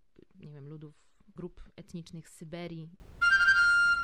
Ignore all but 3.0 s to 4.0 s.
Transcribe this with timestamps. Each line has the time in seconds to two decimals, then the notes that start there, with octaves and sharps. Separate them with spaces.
3.21 F6
3.30 G6
3.38 F6
3.46 G6
3.54 F6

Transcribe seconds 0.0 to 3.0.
nie wiem, ludów grup etnicznych z Syberii.